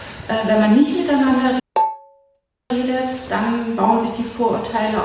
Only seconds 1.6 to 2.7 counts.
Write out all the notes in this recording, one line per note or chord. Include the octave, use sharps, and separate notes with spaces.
C#5 A5